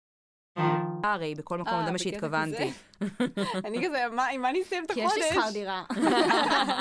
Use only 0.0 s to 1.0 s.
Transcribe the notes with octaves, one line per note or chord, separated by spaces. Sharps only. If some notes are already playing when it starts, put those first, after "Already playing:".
D#3 F3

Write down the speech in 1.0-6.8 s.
הרי בכל מקום, אה, זה מה שהתכוונתי. אני כזה, מה, עם מה אני אסיים את כי החודש? יש לי שכר דירה.